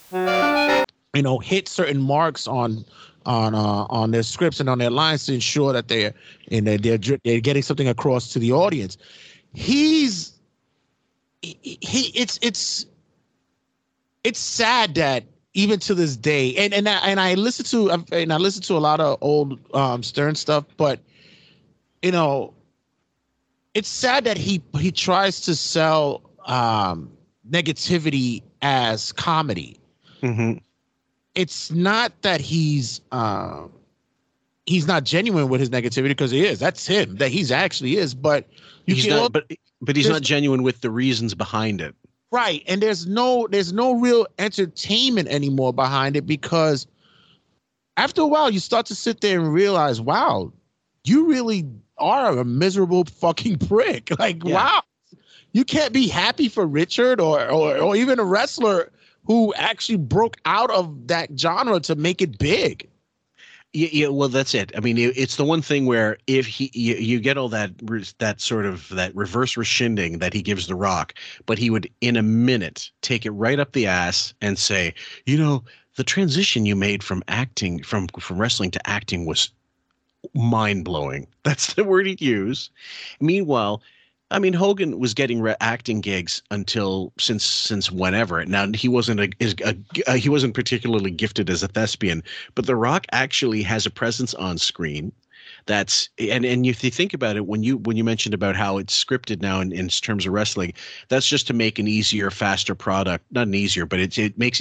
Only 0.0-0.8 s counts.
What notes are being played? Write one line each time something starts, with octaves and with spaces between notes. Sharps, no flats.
F#3
D5 F5
D4
G#5
G3 C4 A#5